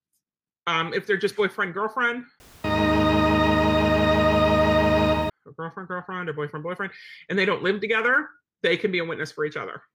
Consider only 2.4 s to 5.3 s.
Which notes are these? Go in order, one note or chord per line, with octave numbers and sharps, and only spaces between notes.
D#2 G#2 D#5 A#5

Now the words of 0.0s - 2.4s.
um, if they're just boyfriend girlfriend